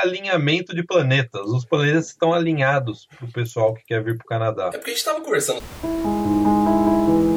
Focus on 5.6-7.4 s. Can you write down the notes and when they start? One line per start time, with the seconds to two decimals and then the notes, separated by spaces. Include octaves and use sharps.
5.83 E4
6.04 G#3
6.25 G#2
6.45 G#3
6.66 E4
6.87 E4
7.07 E3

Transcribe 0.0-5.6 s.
alinhamento de planetas. Os planetas estão alinhados para o pessoal que quer vir para o Canadá. É porque a gente estava conversando